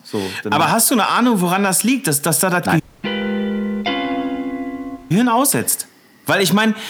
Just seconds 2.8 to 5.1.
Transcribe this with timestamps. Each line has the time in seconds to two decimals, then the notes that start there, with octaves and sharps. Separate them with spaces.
3.04 G#3 F4 G4 A#4 B4
3.86 C4 C#4 F4 B4 F5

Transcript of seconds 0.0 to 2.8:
So, Aber hast du eine Ahnung, woran das liegt, dass, dass da das Nein.